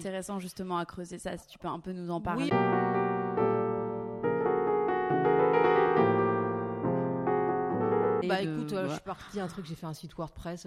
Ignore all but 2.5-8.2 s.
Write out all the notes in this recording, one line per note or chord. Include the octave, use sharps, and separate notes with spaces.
B2 F#3 A#3 G4
F#4
G4
A#2 G3 A#3 G4 A4
C#3 F3 A#3 G#4 A#4
A4
F#4 G#4
F#4 G#4
F#4 G#4
C#3 E3 A3 F#4
G#4 A#4
A4 B4
G#4 A#4
F#4 G#4
G4
G4
A2 F3 A#3 G4
G4
C3 F3 G#3
F#4 G#4
F#4 G#4
A2 F#3 B3 F#4 G#4
G4 A4
G#4 A#4
A4 B4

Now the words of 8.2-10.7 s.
Oui, bah de- écoute, euh, je suis partie un truc, j'ai fait un site WordPress,